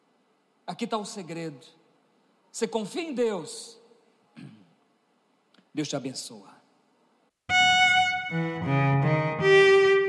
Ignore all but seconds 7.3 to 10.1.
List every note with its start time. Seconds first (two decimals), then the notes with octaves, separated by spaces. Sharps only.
7.51 F#5
8.31 E3
8.64 C#3
9.03 D#3
9.41 G4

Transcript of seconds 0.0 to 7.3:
Aqui está o segredo. Você confia em Deus, Deus te abençoa.